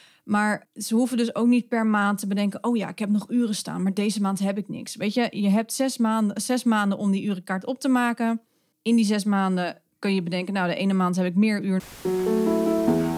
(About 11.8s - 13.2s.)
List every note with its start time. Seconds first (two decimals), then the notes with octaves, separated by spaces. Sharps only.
12.05 F#3
12.26 A3
12.46 E4
12.66 E4
12.87 E2